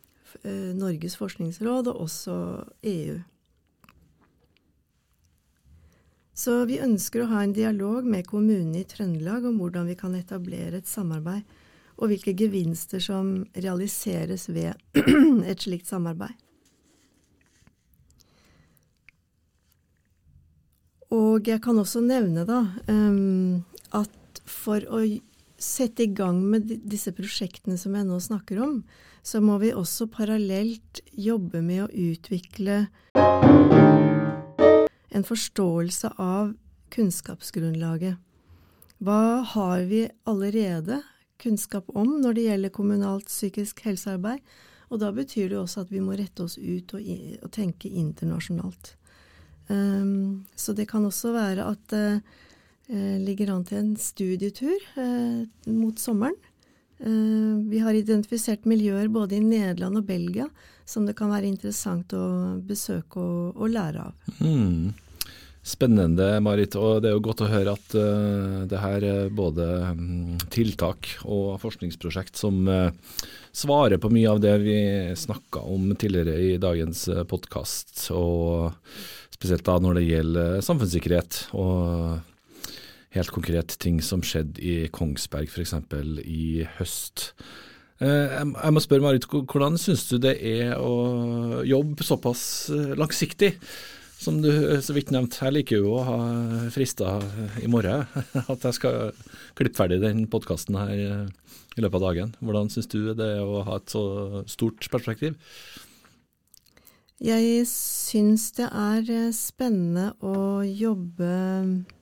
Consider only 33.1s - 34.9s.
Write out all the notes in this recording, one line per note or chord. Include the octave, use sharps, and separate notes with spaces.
F#2 C5 D#5 G#5
G#1 C#2 F#2 D3 C4
A2 D3 D#3 G4
D#4 A4 D5 D#5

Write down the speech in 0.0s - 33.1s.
uh, Norges forskningsråd og også EU. Så vi ønsker å ha en dialog med kommunene i Trøndelag om hvordan vi kan etablere et samarbeid, og hvilke gevinster som realiseres ved et slikt samarbeid. Og jeg kan også nevne da at for å sette i gang med disse prosjektene som jeg nå snakker om, så må vi også parallelt jobbe med å utvikle